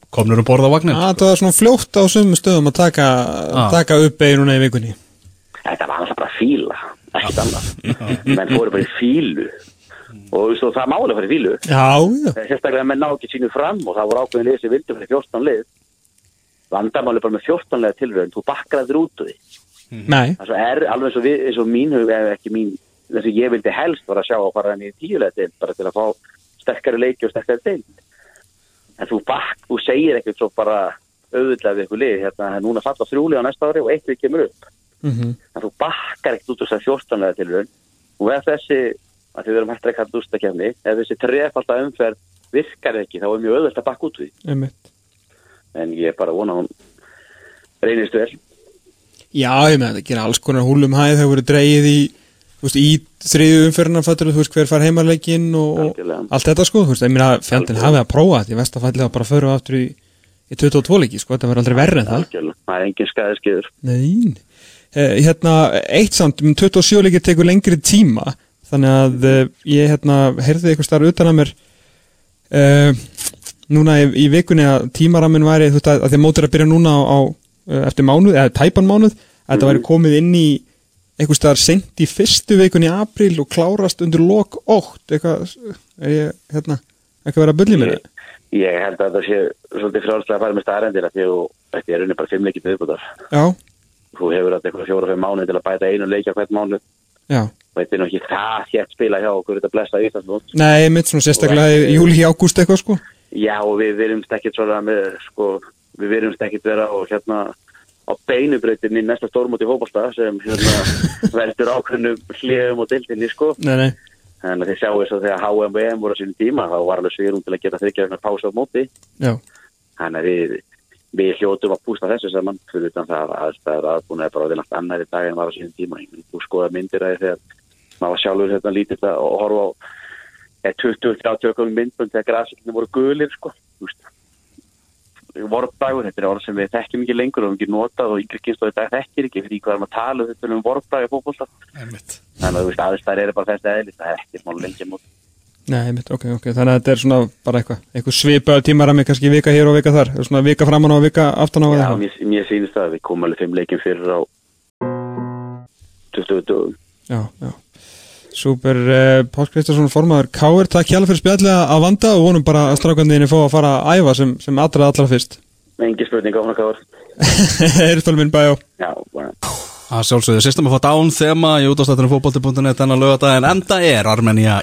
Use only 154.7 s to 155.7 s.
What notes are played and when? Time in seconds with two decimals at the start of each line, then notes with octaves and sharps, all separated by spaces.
154.81 B2 C5
155.17 B2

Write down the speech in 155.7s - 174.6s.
20 dögum. já, já Súper, uh, Pál Kristjánsson formaður Káir, takk hjálpa fyrir spjallega að vanda og vonum bara að strákandiðinni fá að fara að æfa sem, sem allra allra fyrst. Engi spurning á hana káður. Eirstól minn bæjó Já, bara. Það sjálfsögðu system að fá dán þema í útastættinu fótbolti.net þennan lögadaginn enda er Armenia